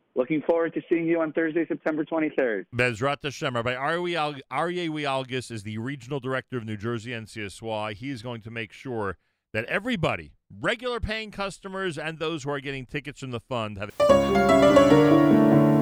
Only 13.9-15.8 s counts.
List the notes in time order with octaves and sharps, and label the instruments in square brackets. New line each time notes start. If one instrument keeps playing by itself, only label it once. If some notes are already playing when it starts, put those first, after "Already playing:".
[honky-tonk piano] D5
[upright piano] C#2 [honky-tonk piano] C#5
[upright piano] G3
[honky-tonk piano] F5
[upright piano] C#3 [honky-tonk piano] E5
[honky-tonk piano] D5
[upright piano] D4
[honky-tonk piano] C#5
[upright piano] D3 [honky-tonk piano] A#4
[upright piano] E4
A3
D3